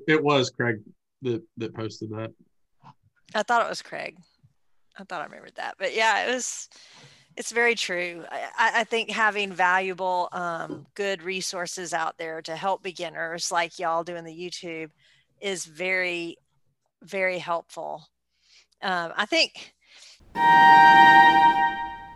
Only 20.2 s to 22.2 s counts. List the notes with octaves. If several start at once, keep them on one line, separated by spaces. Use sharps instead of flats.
G5 A#5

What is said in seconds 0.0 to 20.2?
it was Craig that that posted that. I thought it was Craig. I thought I remembered that, but yeah, it was. It's very true. I, I think having valuable, um, good resources out there to help beginners, like y'all doing the YouTube, is very, very helpful. Um, I think